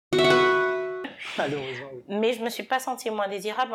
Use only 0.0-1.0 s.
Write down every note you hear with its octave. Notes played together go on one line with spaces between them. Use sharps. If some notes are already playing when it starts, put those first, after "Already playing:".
F#4
E5
F#5
B4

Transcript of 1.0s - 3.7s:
malheureusement, oui. Mais je me suis pas sentie moins désirable.